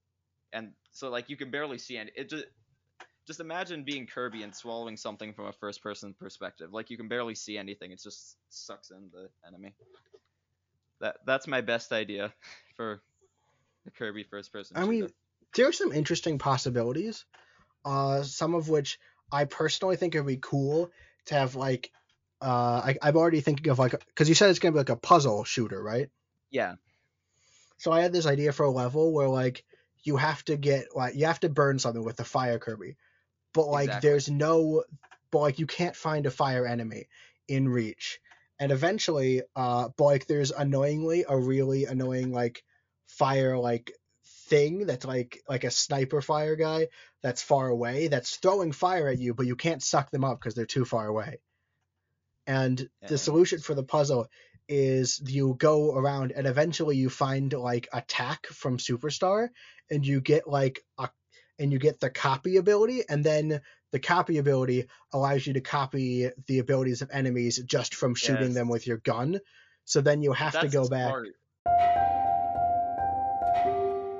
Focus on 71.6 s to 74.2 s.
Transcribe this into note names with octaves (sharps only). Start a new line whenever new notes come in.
F5
G5
F5
F5
G5
F5
G4